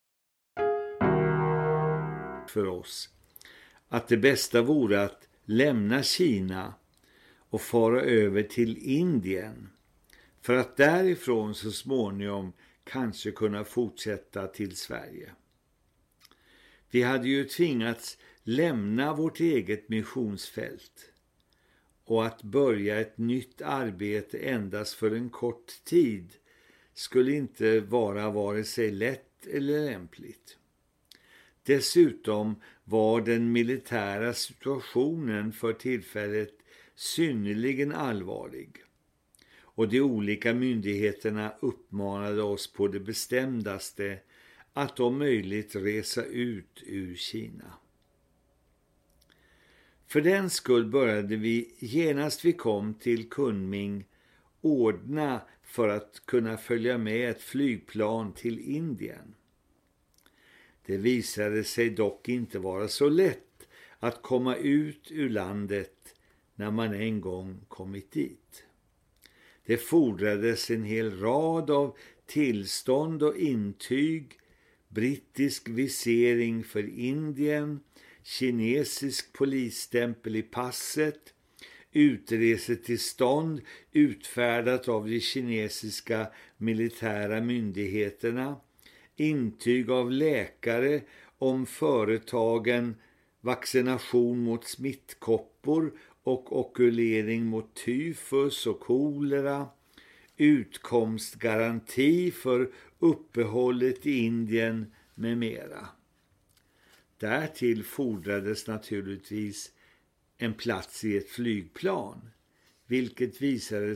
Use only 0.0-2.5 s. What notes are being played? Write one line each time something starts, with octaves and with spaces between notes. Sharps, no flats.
G#4 F5
C2 D#3 F#4